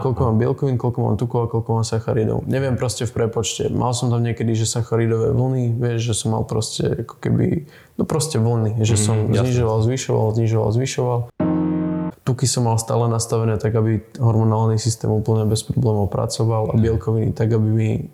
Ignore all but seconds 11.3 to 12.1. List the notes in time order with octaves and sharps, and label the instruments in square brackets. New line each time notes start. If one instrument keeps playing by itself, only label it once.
[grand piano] F2 D#3 C4 D#4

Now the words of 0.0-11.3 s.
koľko mám bielkovín, koľko mám tukov a koľko mám sacharidov. Neviem proste v prepočte. Mal som tam niekedy, že sacharidové vlny, vieš, že som mal proste ako keby, no proste vlny, že mm, som jasne. znižoval, zvyšoval, znižoval, zvyšoval.